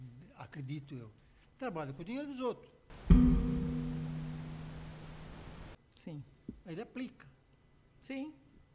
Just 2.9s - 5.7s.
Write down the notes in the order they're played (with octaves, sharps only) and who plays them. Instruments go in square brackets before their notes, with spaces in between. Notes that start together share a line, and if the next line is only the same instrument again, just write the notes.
[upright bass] D#3 B3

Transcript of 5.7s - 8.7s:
Sim. Aí ele aplica, Sim.